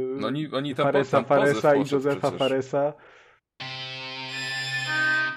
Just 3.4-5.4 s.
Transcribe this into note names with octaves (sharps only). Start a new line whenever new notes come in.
C3
A6 D#7
D#4